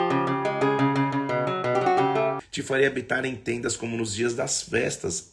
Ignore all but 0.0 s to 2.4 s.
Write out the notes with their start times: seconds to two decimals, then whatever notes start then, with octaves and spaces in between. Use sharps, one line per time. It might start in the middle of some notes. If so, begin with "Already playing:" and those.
Already playing: F3 G4
0.10 C#3
0.27 C#3
0.45 G#3
0.61 C#3 G#4
0.79 C#3
0.96 C#3
1.12 C#3
1.29 B2
1.47 F#3
1.64 B2
1.75 G4
1.81 F#3
1.86 F#4
1.97 C#3 G4
2.15 A3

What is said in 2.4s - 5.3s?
Te farei habitar em tendas como nos dias das festas.